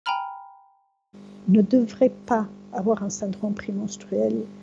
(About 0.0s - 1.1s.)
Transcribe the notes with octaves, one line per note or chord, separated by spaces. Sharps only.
G5 G#5 A#5 B5 F6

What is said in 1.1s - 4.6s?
ne devrait pas avoir un syndrome prémenstruel.